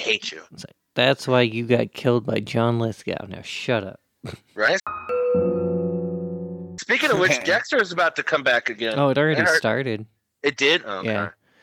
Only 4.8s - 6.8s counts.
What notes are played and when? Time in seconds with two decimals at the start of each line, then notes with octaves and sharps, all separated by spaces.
4.87 D#6
5.09 B4
5.34 F#2 F3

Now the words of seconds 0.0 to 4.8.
hate you. That's why you got killed by John Lithgow. Now shut up. Right.